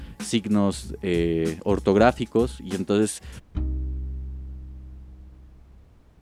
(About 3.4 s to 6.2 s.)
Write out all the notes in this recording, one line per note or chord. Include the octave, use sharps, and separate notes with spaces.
C2 D#4